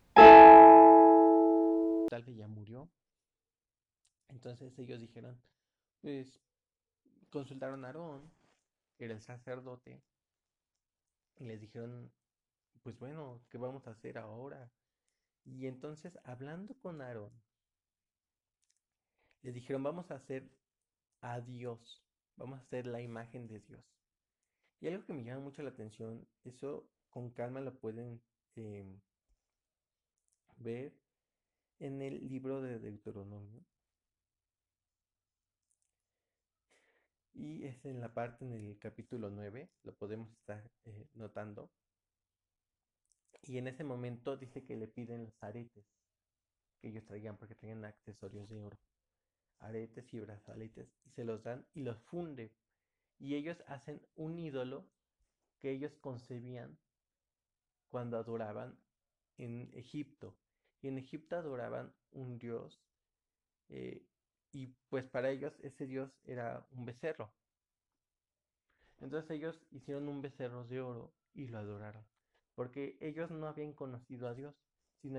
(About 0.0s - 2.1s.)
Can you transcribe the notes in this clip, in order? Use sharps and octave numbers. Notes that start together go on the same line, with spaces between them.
E4 A4 G#5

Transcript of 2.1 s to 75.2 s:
tal vez ya murió. Entonces ellos dijeron, pues consultaron a Aarón, que era el sacerdote, y les dijeron, pues bueno, ¿qué vamos a hacer ahora? Y entonces, hablando con Aarón, le dijeron, vamos a hacer a Dios, vamos a hacer la imagen de Dios. Y algo que me llama mucho la atención, eso con calma lo pueden em, ver en el libro de Deuteronomio. Y es en la parte en el capítulo 9, lo podemos estar eh, notando. Y en ese momento dice que le piden los aretes que ellos traían porque tenían accesorios de oro. Aretes y brazaletes. Y se los dan y los funde. Y ellos hacen un ídolo que ellos concebían cuando adoraban en Egipto. Y en Egipto adoraban un dios. Eh, y pues para ellos ese dios era un becerro. Entonces ellos hicieron un becerro de oro y lo adoraron porque ellos no habían conocido a Dios, sino